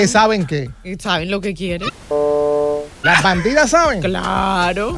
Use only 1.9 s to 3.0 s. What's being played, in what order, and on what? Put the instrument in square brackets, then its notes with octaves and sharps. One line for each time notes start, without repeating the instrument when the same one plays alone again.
[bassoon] D3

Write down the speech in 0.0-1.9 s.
¿Qué saben qué? Saben lo que quieren.